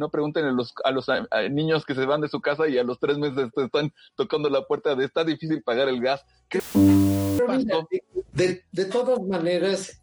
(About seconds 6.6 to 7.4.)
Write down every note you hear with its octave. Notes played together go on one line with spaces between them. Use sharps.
G2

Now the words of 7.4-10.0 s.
pasó? de, de, todas maneras,